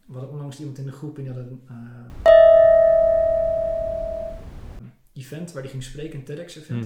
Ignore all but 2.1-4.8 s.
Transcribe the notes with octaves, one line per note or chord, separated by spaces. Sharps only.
D#5 E5